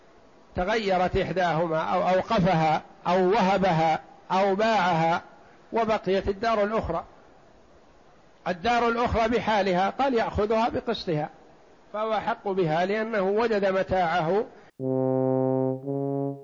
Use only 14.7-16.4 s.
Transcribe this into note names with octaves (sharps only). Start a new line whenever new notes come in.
C3
C#3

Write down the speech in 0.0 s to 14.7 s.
تغيرت إحداهما أو أوقفها أو وهبها أو باعها وبقيت الدار الأخرى. الدار الأخرى بحالها قال يأخذها بقسطها فهو حق بها لأنه وجد متاعه